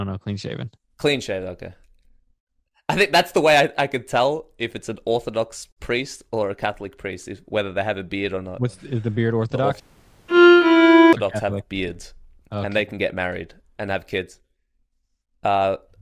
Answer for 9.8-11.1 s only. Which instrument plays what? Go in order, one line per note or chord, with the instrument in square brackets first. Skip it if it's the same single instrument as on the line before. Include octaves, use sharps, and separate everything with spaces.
[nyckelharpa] F4
E4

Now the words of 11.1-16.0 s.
or Orthodox have beards Okay. and they can get married and have kids. Uh,